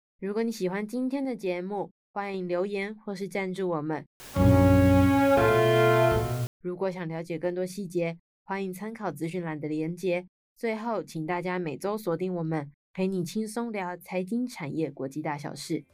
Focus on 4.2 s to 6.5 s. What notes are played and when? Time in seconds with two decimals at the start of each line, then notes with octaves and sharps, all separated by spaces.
4.36 A#1 F#2 C#4
5.37 B2 A3 F4
6.11 B2